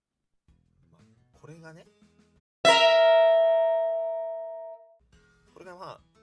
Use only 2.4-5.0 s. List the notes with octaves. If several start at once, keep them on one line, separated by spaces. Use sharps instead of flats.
A#4 E5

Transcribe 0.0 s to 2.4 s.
これがね